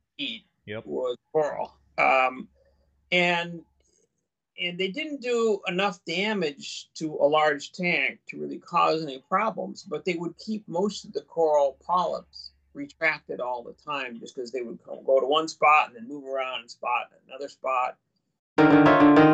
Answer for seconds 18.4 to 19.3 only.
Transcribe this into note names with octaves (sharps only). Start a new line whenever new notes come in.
D3 D#3 A#4
D3 D#3
D#4 F4 C#5 E5
D3
D#3 D#5